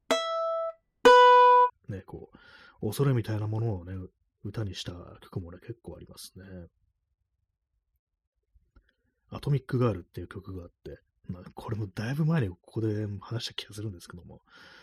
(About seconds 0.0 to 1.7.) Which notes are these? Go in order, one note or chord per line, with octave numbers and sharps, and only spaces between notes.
E5
B4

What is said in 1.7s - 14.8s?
ね、こう、恐れみたいなものをね、歌にした曲もね、結構ありますね。アトミックガールっていう曲があって、まあ、これもだいぶ前にここで話した気がするんですけども、